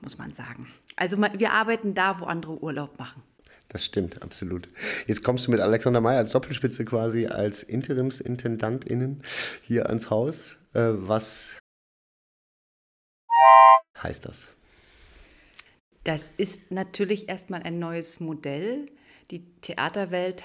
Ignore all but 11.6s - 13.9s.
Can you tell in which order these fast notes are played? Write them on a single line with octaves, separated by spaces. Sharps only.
A#5 G5 E5 C6